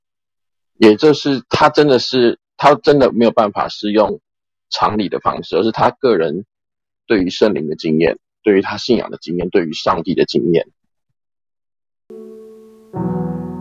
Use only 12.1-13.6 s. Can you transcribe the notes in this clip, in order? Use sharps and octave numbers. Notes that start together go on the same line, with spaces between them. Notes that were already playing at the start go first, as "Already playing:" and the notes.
Already playing: A3 F#4
E2 B2 F#3